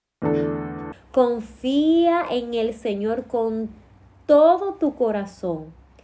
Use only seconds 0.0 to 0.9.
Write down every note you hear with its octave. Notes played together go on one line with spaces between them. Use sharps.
E2 D3 A3 D4 A4